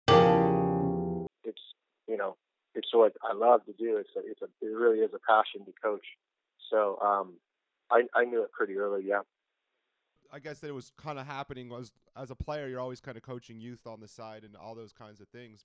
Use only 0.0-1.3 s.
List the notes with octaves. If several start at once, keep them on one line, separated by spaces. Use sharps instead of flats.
E2 C#3 F3 G4 A#4